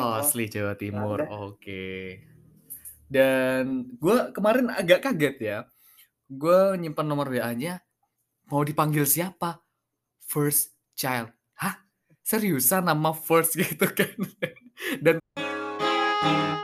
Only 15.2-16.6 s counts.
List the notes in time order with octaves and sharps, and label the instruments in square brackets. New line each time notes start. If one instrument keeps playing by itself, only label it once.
[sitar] G#2 C#4
[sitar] G#3 C4 E4 [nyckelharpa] G#4
[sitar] F#2 D#3 C4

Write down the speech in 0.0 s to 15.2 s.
Oh, asli Jawa Timur. Oke. Dan gue kemarin agak kaget ya. Gue nyimpan nomor WA-nya. Mau dipanggil siapa? First child. Hah? Seriusan nama first gitu kan? Dan